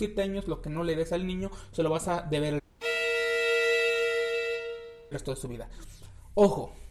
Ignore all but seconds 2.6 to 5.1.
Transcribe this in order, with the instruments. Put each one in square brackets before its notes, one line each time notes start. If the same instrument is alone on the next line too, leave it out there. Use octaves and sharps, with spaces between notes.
[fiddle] A#4 E5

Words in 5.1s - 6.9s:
resto de su vida. Ojo,